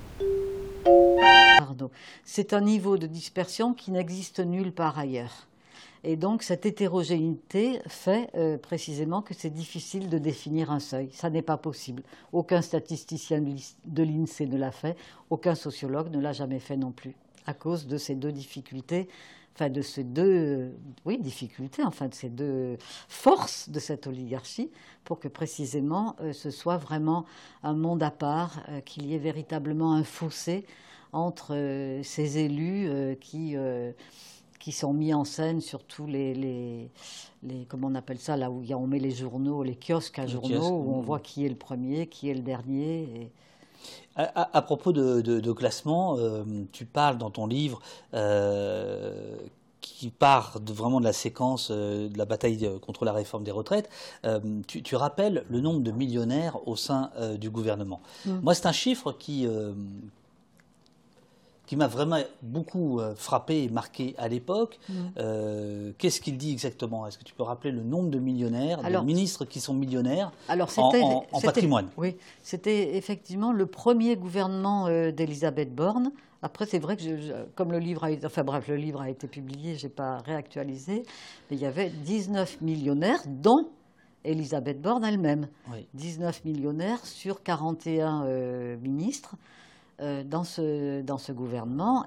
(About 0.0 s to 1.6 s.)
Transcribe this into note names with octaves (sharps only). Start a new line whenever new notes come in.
G4
F4 C#5 F5
G5 A#5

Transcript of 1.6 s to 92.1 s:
Arnault. C'est un niveau de dispersion qui n'existe nulle part ailleurs. Et donc cette hétérogénéité fait euh, précisément que c'est difficile de définir un seuil. Ça n'est pas possible. Aucun statisticien de l'INSEE ne l'a fait, aucun sociologue ne l'a jamais fait non plus, à cause de ces deux difficultés enfin de ces deux oui, difficultés, enfin de ces deux forces de cette oligarchie, pour que précisément euh, ce soit vraiment un monde à part, euh, qu'il y ait véritablement un fossé entre euh, ces élus qui qui sont mis en scène sur tous les, les, les, comment on appelle ça, là où on met les journaux, les kiosques à journaux, où on voit qui est le premier, qui est le dernier. Et, à, propos de, classement, euh, tu parles dans ton livre euh, qui part de, vraiment de la séquence de la bataille contre la réforme des retraites, tu, rappelles le nombre de millionnaires au sein du gouvernement. Mm. Moi, c'est un chiffre qui, qui m'a vraiment beaucoup euh, frappé et marqué à l'époque. Mm. Euh, qu'est-ce qu'il dit exactement? Est-ce que tu peux rappeler le nombre de millionnaires, de ministres qui sont millionnaires en, patrimoine? Oui, c'était effectivement le premier gouvernement euh, d'Elisabeth Borne. Après, c'est vrai que, comme le livre a été, enfin bref, le livre a été publié, je n'ai pas réactualisé, mais il y avait 19 millionnaires, dont Elisabeth Borne elle-même. 19 millionnaires sur 41 ministres. Euh, dans, ce, dans ce gouvernement